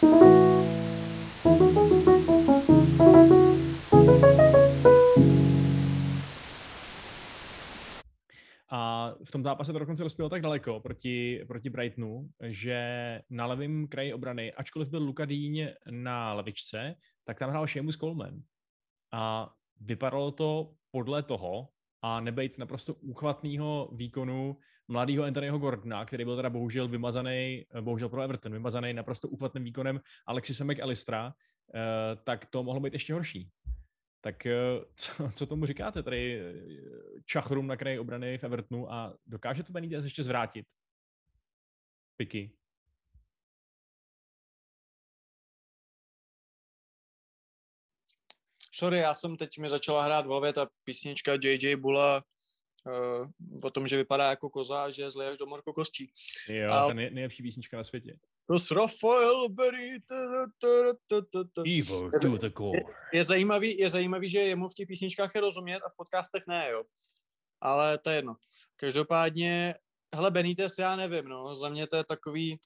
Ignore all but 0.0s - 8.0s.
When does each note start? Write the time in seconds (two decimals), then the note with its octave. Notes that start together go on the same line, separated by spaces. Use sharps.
0.03 D#4
0.12 E4
0.21 A2 E3 F#4
1.45 E2 D#3 E4
1.60 F#4
1.76 G#4
1.91 F#4
2.07 F#4
2.28 E4
2.48 C#4
2.69 E2 C#3 E3 D#4
3.00 E4
3.06 F#4
3.14 E4
3.31 F#4
3.92 E2 C#3 E3 G#4
4.08 B4
4.23 C#5
4.39 D#5
4.54 C#5
4.85 B4
5.16 F#2 C#3 E3